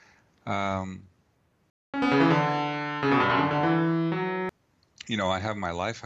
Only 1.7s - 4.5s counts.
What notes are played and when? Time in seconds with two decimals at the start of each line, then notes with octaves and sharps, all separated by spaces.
1.94 C#4
2.02 B3
2.11 C#3
2.20 E3
2.30 D3
3.03 C#3
3.11 B2
3.20 G2
3.30 F#2
3.39 D3
3.51 D3
3.63 E3
4.12 F#3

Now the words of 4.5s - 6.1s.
you know, I have my life.